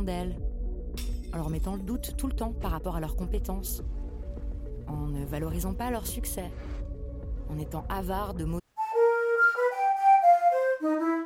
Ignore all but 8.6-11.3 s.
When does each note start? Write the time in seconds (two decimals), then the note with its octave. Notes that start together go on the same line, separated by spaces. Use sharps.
8.78 A5
8.94 A#4
9.37 F6
9.56 B4
9.72 G5
9.96 G5
10.23 F5
10.51 C5
10.81 D#4
10.99 E4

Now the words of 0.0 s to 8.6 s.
d'elle, en leur mettant le doute tout le temps par rapport à leurs compétences, en ne valorisant pas leur succès, en étant avare de mots